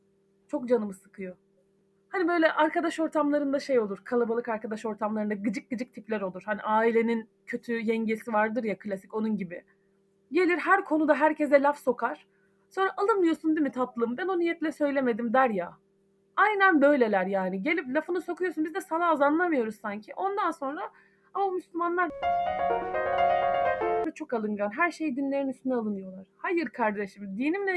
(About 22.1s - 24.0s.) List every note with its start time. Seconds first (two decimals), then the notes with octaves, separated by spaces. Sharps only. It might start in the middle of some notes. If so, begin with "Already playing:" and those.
Already playing: C#5
22.22 C#5 F5
22.46 D#5 F#5
22.59 C#5 F5
22.70 F#4 A#4
22.82 F#4
22.94 C5 D#5
23.06 C#5 F5
23.13 F#5
23.18 C#5 F5
23.30 D#5 F#5
23.42 C#5 F5
23.54 C#5 F5
23.65 C5 D#5
23.81 F4 A4